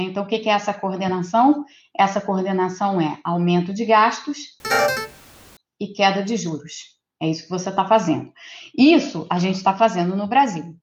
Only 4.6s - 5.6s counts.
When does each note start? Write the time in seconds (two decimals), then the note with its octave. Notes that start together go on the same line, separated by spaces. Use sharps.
4.65 A4
4.70 A#2 A3 C4 A#4
4.79 D5
4.88 C5
4.97 A4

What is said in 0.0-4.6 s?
Então, o que é essa coordenação? Essa coordenação é aumento de gastos